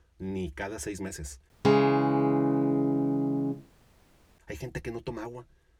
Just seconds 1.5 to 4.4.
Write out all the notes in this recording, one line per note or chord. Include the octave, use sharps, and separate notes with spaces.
C#3 E3 G#3